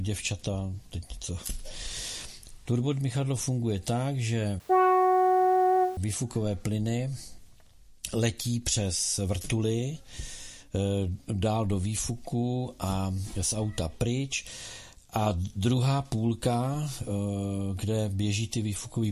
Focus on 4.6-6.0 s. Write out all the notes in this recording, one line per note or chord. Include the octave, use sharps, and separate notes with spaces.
F#4